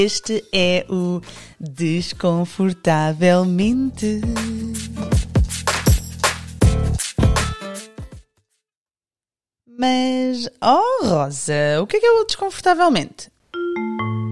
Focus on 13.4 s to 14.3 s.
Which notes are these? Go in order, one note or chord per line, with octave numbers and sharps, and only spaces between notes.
F4
A3
A2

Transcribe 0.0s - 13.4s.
este é o Desconfortavelmente. Mas, oh Rosa, o que é que é o Desconfortavelmente?